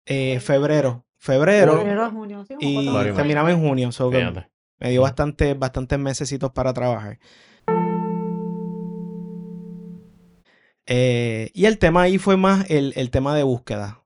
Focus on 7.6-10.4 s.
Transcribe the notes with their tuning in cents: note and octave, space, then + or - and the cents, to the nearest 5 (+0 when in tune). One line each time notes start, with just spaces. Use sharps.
F3 +0 G#3 +0 A4 +25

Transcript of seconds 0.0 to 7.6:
Eh, febrero, febrero, Febrero a junio, sí, y terminaba en junio. so que me dio bastante, bastantes mesecitos para trabajar.